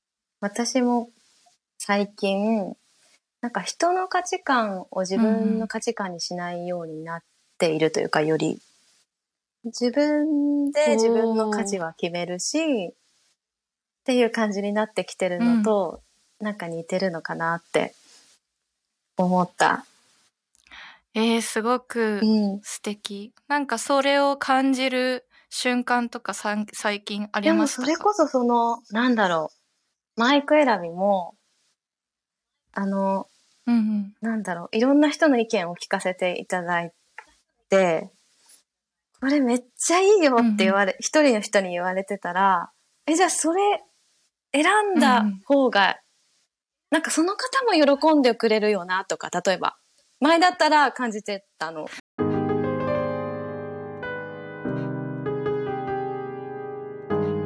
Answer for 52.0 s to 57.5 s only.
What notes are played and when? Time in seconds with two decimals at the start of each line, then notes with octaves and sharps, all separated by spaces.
52.18 G#2 D#3 B3 G#4
52.33 G4
52.49 G#4
52.64 C5
52.80 C5
52.87 D5
52.95 C5
54.03 B4
54.65 C3 D#3 G3
55.26 G#4
55.46 G#4
55.66 G4
55.87 G4
57.10 G2 D#3 G#3 G#4